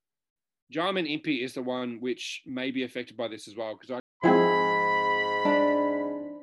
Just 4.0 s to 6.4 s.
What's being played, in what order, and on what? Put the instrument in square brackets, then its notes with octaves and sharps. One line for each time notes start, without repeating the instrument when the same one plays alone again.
[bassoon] G#2 [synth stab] F3 G#3 C4 [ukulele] E4 G#4 [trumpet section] B5
[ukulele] D4